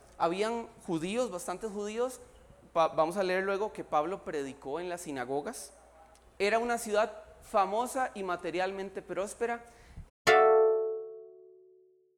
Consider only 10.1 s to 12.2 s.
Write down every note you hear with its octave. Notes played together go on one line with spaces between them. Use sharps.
F#4 A4 D5 E5 F5